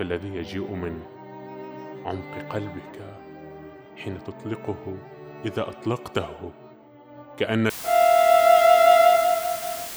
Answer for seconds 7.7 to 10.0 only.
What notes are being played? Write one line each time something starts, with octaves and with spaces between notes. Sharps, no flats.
E5 F5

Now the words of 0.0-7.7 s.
الذي يجيء من عمق قلبك حين تطلقه إذا أطلقته. كأن